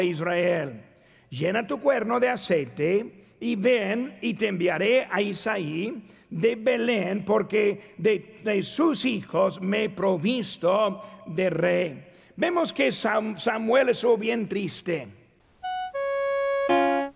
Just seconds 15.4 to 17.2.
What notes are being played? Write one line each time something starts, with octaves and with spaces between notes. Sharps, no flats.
F#5
C#5
C#4 F4